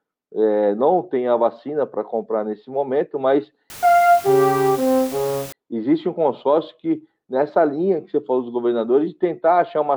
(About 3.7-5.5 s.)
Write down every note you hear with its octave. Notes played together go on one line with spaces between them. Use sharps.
F5
C#3 G4
C4
C#3